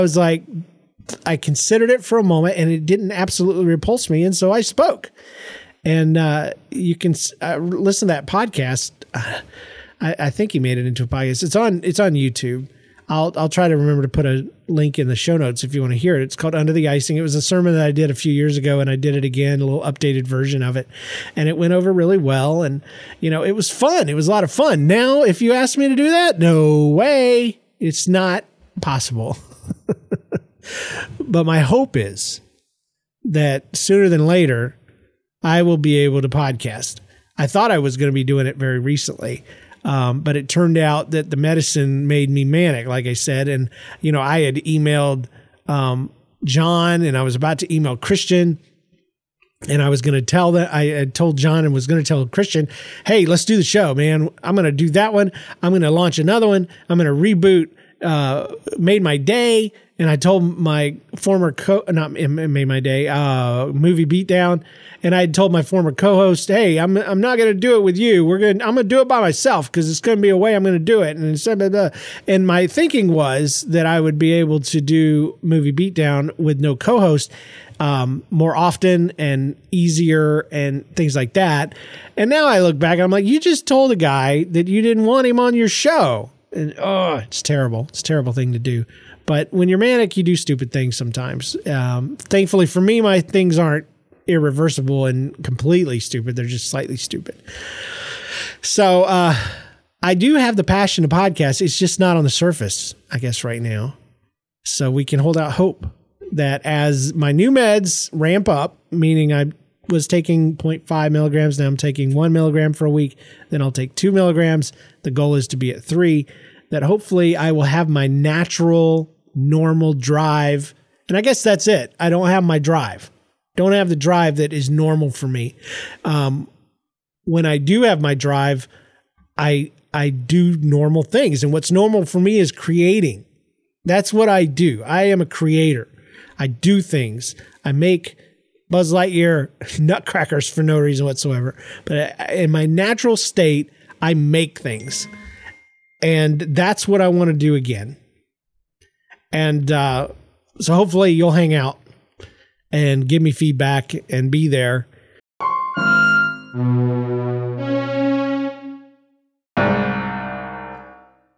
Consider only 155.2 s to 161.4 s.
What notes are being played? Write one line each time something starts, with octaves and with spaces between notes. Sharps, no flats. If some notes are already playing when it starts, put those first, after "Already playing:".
C6 C#6
G#1 F6
B2
C#4
C2 G#2 G3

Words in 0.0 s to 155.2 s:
was like, I considered it for a moment and it didn't absolutely repulse me. And so I spoke. And uh, you can uh, listen to that podcast. I, I, think he made it into a podcast. It's on it's on YouTube. I'll I'll try to remember to put a link in the show notes if you want to hear it. It's called Under the Icing. It was a sermon that I did a few years ago, and I did it again, a little updated version of it, and it went over really well. And you know, it was fun. It was a lot of fun. Now, if you ask me to do that, no way, it's not possible. But my hope is that sooner than later, I will be able to podcast. I thought I was going to be doing it very recently. Um, but it turned out that the medicine made me manic, like I said. And, you know, I had emailed um, John and I was about to email Christian. And I was going to tell that I had told John and was going to tell Christian, hey, let's do the show, man. I'm going to do that one. I'm going to launch another one. I'm going to reboot uh, Made My Day and I told my former co not made my day uh, movie beatdown, and I had told my former co-host, "Hey, I'm I'm not going to do it with you. We're going I'm going to do it by myself because it's going to be a way I'm going to do it." And blah, blah, blah. and my thinking was that I would be able to do movie beatdown with no co-host. um, more often and easier and things like that. And now I look back and I'm like, you just told a guy that you didn't want him on your show. And oh, it's terrible. It's a terrible thing to do. But when you're manic, you do stupid things sometimes. Um, thankfully for me, my things aren't irreversible and completely stupid. They're just slightly stupid. So uh, I do have the passion to podcast. It's just not on the surface, I guess, right now. So we can hold out hope that as my new meds ramp up, meaning I was taking 0.5 milligrams, now I'm taking one milligram for a week, then I'll take two milligrams. The goal is to be at three, that hopefully I will have my natural, normal drive. And I guess that's it. I don't have my drive. Don't have the drive that is normal for me. Um, when I do have my drive, I I do normal things. And what's normal for me is creating. That's what I do. I am a creator. I do things. I make Buzz Lightyear nutcrackers for no reason whatsoever. But in my natural state, I make things. And that's what I want to do again. And uh, so hopefully you'll hang out and give me feedback and be there